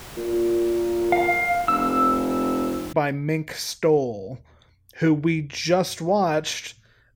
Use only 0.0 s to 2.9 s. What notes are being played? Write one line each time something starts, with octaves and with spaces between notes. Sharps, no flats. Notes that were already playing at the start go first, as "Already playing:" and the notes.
A#2
F5
F1 E6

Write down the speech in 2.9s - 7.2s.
by mink stole who we just watched